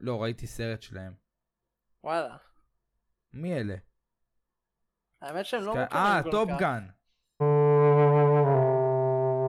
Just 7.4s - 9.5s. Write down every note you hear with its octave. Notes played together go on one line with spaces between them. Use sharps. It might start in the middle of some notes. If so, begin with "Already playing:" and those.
Already playing: D3
C#3
C3